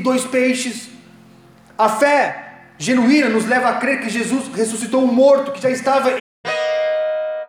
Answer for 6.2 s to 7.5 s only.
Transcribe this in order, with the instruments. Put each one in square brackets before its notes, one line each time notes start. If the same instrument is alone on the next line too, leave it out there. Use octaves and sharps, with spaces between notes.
[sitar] A#3 B3 D#5